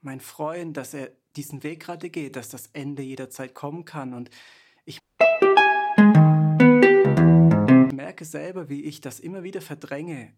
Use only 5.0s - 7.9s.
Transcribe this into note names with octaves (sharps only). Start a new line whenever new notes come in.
E5
G4
G#5
G#3
D#3
B3
G4
C#2
E2
G#2
C3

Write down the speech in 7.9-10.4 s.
merke selber, wie ich das immer wieder verdränge,